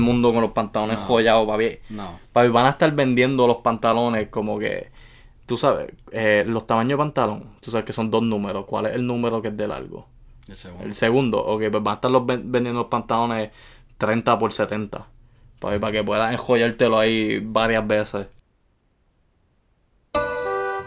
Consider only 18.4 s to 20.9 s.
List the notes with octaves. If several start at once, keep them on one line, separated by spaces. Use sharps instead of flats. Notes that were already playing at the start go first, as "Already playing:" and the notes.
D4 B4
G4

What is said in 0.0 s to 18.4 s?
mundo con los pantalones No. jollados, papi. no. Papi, van a estar vendiendo los pantalones como que. Tú sabes, eh, los tamaños de pantalón. Tú sabes que son dos números. ¿Cuál es el número que es de largo? El segundo. El segundo, ok, pues van a estar los ven- vendiendo los pantalones 30 por 70. Papi, para que puedas enjollártelo ahí varias veces.